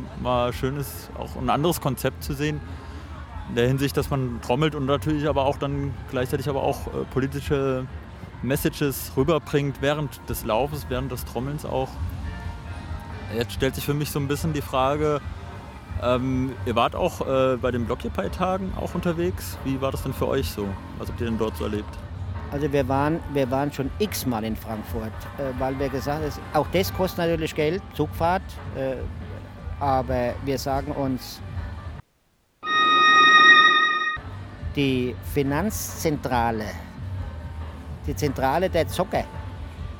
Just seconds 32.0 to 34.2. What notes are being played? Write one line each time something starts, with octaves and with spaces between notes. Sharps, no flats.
D#6 A#6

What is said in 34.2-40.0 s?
die Finanzzentrale, die Zentrale der Zocker,